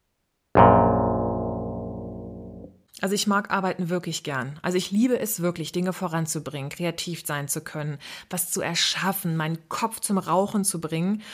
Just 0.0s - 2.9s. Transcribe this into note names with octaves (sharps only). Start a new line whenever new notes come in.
A#1 F#2 A#2